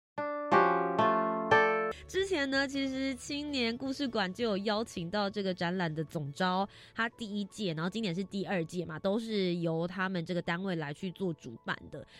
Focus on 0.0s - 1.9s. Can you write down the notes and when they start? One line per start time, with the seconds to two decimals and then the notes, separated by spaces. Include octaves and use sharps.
0.18 D4
0.52 F3 C#4 F#4 G4
0.98 A3 F4
1.51 A4 D5 G5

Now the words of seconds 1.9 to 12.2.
之前呢，其实青年故事馆就有邀请到这个展览的总招，他第一届，然后今年是第二届嘛，都是由他们这个单位来去做主办的。